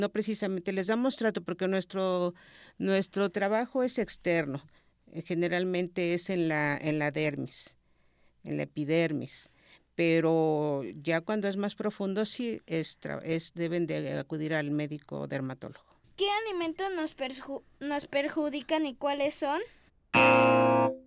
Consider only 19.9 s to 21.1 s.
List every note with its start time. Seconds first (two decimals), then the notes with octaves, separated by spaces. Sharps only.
20.15 A#2 C4 D4 E4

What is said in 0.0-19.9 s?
no precisamente les damos trato porque nuestro nuestro trabajo es externo eh, generalmente es en la, en la dermis, en la epidermis, pero ya cuando es más profundo sí es, es deben de acudir al médico dermatólogo. ¿Qué alimentos nos, nos perjudican y cuáles son